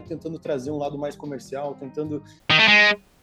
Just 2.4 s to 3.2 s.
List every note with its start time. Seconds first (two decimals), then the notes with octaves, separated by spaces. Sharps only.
2.51 D#3
2.59 A3
2.68 G#3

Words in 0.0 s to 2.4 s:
tentando trazer um lado mais comercial, tentando